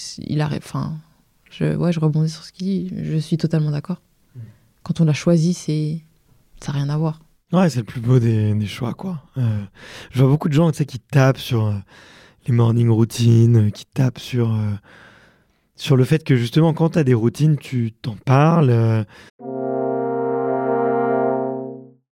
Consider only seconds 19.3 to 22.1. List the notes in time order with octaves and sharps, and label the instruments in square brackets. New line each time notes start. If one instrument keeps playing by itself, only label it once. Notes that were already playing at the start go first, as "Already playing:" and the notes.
[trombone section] C3 A#3